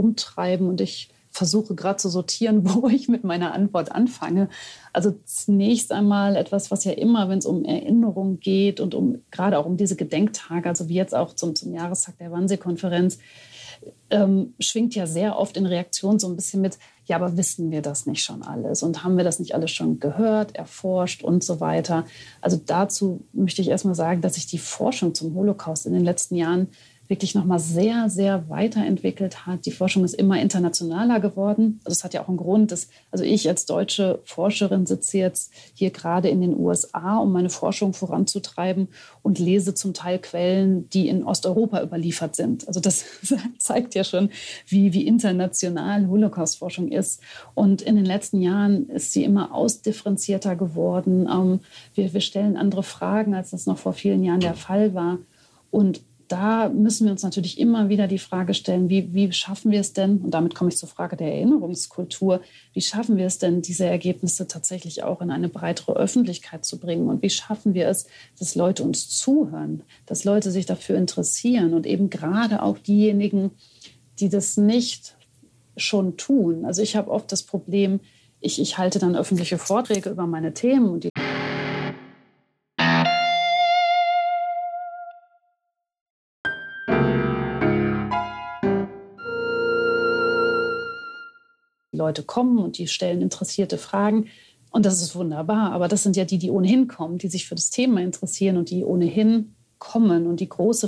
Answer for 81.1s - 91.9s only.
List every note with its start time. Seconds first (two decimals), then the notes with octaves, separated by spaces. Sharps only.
81.17 D3 F#3 C4 D4 G#4
82.79 E2
83.06 F5
86.45 G6
86.88 C#2 C3 F#3 A3 A#3
87.61 C#2 G#2 D#4 F4 C#7
88.11 F5 G#5 B5
88.63 A1 G3
89.24 F2 A#2 A#4 F6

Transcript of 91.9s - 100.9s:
Leute kommen und die stellen interessierte Fragen. Und das ist wunderbar. Aber das sind ja die, die ohnehin kommen, die sich für das Thema interessieren und die ohnehin kommen. Und die große